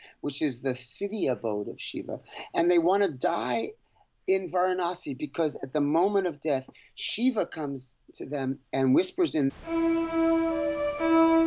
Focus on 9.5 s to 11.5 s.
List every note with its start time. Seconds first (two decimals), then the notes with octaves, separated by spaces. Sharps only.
9.64 E4
10.07 E4
10.51 D5
10.99 E4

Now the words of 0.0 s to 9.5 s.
which is the city abode of Shiva, and they want to die in Varanasi because at the moment of death, Shiva comes to them and whispers in